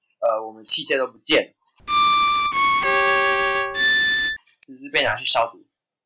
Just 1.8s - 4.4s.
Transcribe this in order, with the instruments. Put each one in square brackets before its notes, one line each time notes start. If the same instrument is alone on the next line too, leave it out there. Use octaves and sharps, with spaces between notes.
[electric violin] D6
C#6
G4 C#5
A6